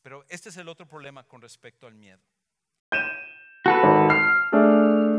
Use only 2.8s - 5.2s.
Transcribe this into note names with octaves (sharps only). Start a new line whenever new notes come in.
G6 D#7 E7
F#4 A4 B4
G#1
F6 C7
A3 D4 G#4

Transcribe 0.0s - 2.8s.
Pero este es el otro problema con respecto al miedo.